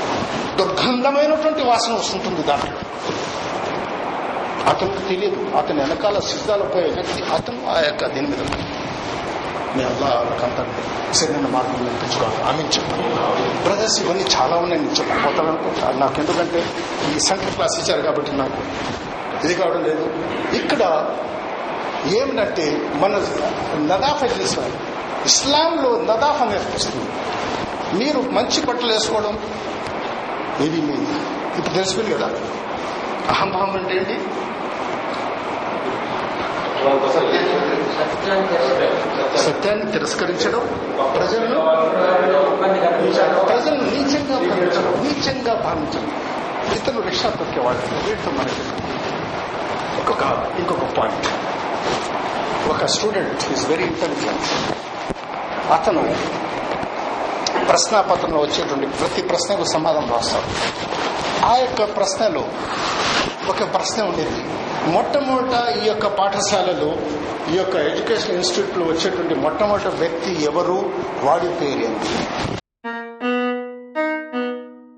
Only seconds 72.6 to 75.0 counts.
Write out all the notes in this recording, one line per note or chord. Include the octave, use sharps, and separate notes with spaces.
A#3
B3
D#4
B3